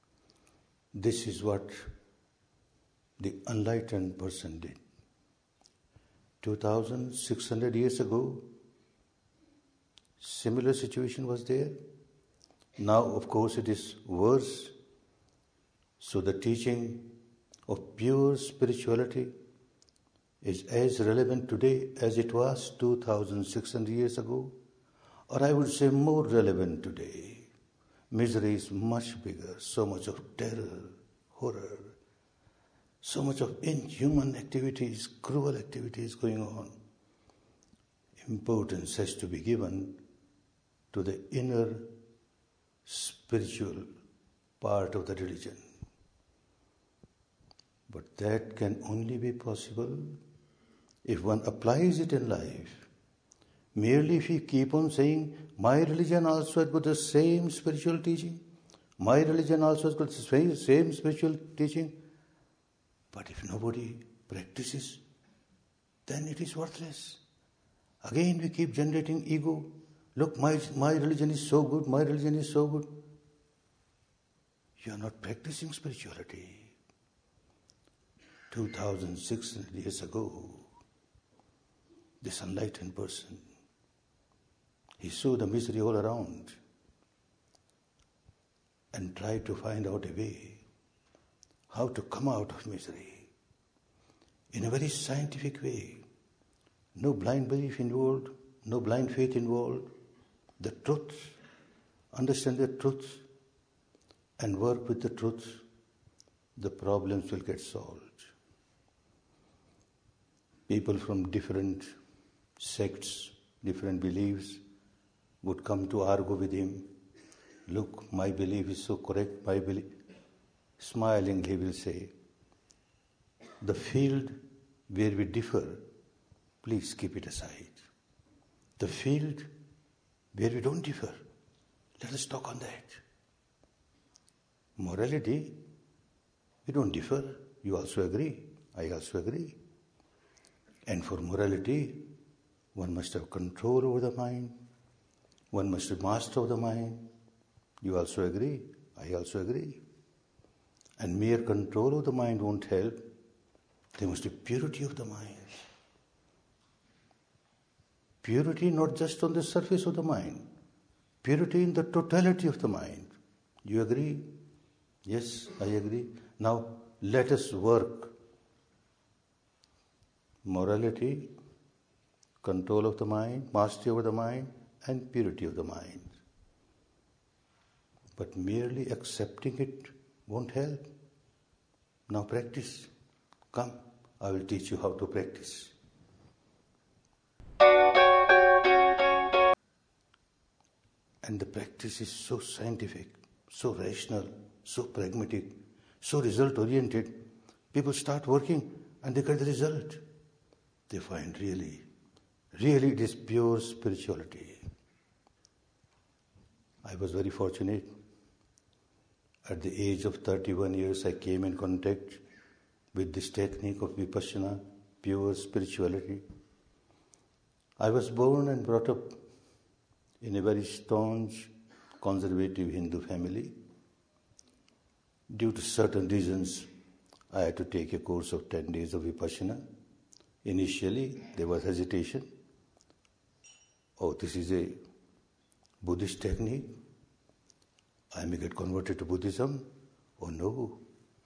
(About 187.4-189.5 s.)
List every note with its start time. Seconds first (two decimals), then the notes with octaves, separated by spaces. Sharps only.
187.60 D4 F#4 B4
187.95 F#4 C#5 G5
188.29 F#4 C#5 G5
188.64 C#4 F#4 C#5
188.98 C#4 F#4 C#5
189.33 C#4 F#4 A#4 C#5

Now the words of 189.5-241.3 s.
And the practice is so scientific, so rational, so pragmatic, so result oriented. People start working and they get the result. They find really, really it is pure spirituality. I was very fortunate. At the age of 31 years, I came in contact with this technique of vipassana, pure spirituality. I was born and brought up in a very staunch conservative Hindu family. Due to certain reasons, I had to take a course of 10 days of Vipassana. Initially, there was hesitation. Oh, this is a Buddhist technique. I may get converted to Buddhism. Oh no.